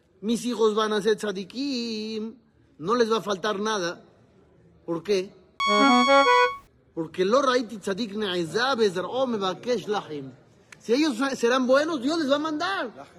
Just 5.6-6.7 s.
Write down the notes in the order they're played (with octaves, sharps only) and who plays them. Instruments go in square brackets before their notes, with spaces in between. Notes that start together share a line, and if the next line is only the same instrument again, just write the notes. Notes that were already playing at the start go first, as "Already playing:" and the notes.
Already playing: [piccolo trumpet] C#6
[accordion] G#3
C#4
B3
C#4
B4